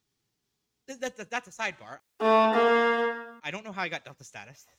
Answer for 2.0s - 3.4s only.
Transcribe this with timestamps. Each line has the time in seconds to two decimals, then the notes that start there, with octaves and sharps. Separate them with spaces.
2.21 A3
2.54 A#3